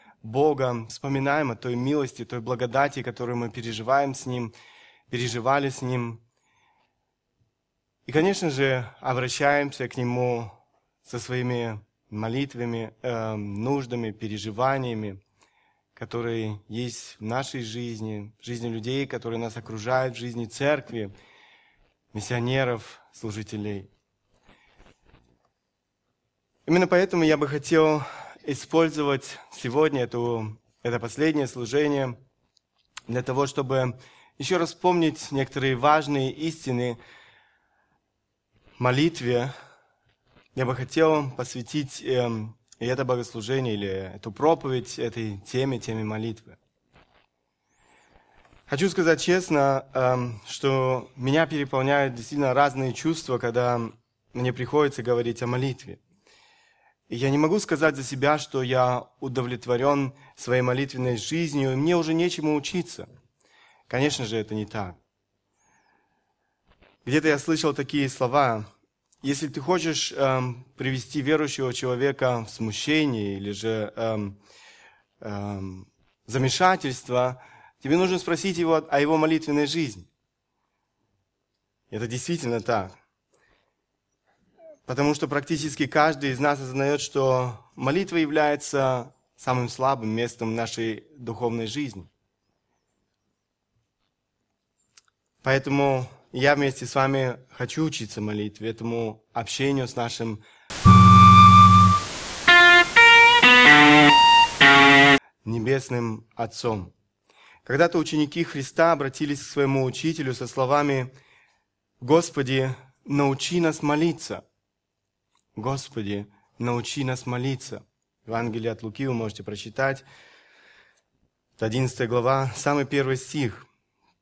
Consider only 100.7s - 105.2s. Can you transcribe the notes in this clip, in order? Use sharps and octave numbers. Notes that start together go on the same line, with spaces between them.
G2 A#2 F#3 D6
F4
A#4
B3
D3
A#5
C#3